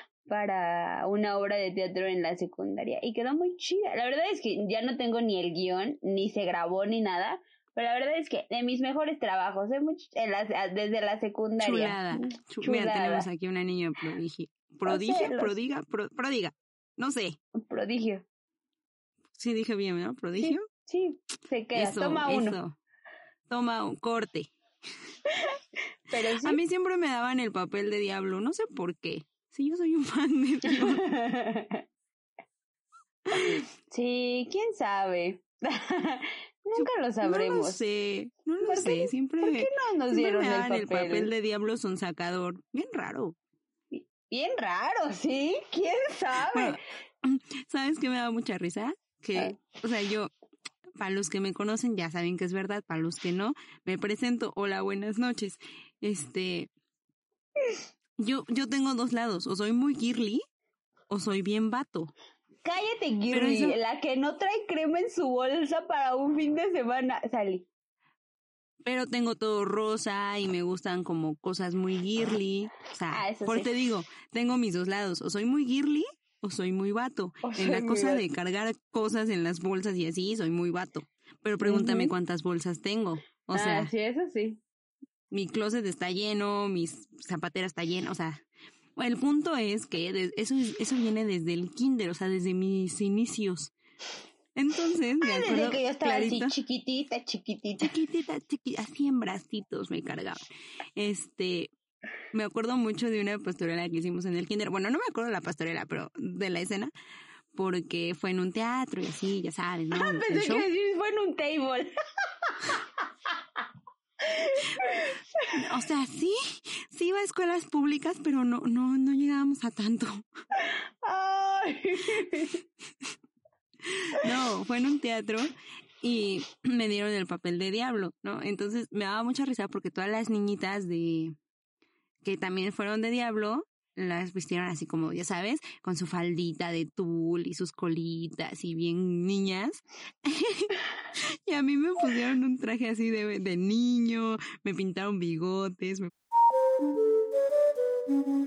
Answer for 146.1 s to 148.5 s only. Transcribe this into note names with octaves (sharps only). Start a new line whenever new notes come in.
A#5
C5
D4
A4
C#5
D5
B4
C#4
C#4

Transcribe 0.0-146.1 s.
para una obra de teatro en la secundaria y quedó muy chida. La verdad es que ya no tengo ni el guion, ni se grabó ni nada, pero la verdad es que de mis mejores trabajos, la- desde la secundaria. Chulada. Chu- Mira, Chulada. tenemos aquí una niña prodigio. Prodigio, prodiga, pro- prodiga. No sé. Prodigio. Sí dije bien, ¿no? Prodigio. Sí, se queda. Eso, Toma uno. eso. Toma un corte. Pero sí. A mí siempre me daban el papel de diablo, no sé por qué. Si yo soy un fan de Dios. sí, quién sabe. Nunca lo No sabremos. lo sé, no lo ¿Por qué- sé. Siempre, ¿Por qué no nos dieron me el daban papel? el papel de diablo sonsacador. Bien raro. Bien raro, ¿sí? ¿Quién sabe? Bueno, ¿Sabes qué me daba mucha risa? Que, Ah. o sea, yo, para los que me conocen ya saben que es verdad, para los que no, me presento. Hola, buenas noches. Este, yo, yo tengo dos lados, o soy muy girly o soy bien vato. Cállate, Girly, la que no trae crema en su bolsa para un fin de semana. Salí. Pero tengo todo rosa y me gustan como cosas muy girly. O sea, Ah, eso por sí. te digo, tengo mis dos lados. O soy muy girly o soy muy vato. O en la cosa de cargar cosas en las bolsas y así, soy muy vato. Pero pregúntame cuántas bolsas tengo. O sea, ah, sí, eso sí. mi closet está lleno, mis zapatera está llena, o sea, el punto es que eso, es- eso viene desde el kinder, o sea, desde mis inicios. Entonces, me Ah, acuerdo desde que yo estaba clarito, así chiquitita, chiquitita. chiquitita, chiquitita, así en bracitos me cargaban. Este, me acuerdo mucho de una pastorela que hicimos en el kinder. Bueno, no me acuerdo de la pastorela, pero de la escena, porque fue en un teatro y así, ya sabes, ¿no? El Pensé show. que fue en un table. O sea, sí, sí iba a escuelas públicas, pero no, no, no llegábamos a tanto. Ay. No, fue en un teatro y me dieron el papel de diablo, ¿no? Entonces me daba mucha risa porque todas las niñitas de que también fueron de diablo las vistieron así como, ya sabes, con su faldita de tul y sus colitas y bien niñas. y a mí me pusieron un traje así de, de niño, me pintaron bigotes, me